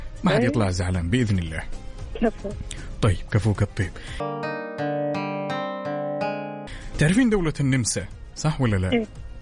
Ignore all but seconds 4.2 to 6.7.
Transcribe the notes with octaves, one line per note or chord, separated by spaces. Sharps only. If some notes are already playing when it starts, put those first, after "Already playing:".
Already playing: D3 G3 A#3
D#4
D3
G3
C4
D3
G#3